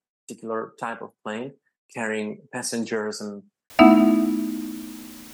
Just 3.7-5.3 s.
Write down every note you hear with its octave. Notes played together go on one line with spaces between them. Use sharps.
A3 B3 D#4 E4 E5 F#5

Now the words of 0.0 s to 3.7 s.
particular type of plane, carrying passengers and